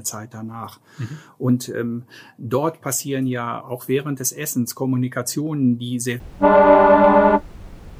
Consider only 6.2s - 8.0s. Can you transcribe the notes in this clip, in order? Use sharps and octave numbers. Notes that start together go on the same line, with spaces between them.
G3 G#3 D4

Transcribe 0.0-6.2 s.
Zeit danach. Mhm. Und ähm, dort passieren ja auch während des Essens Kommunikationen, die sehr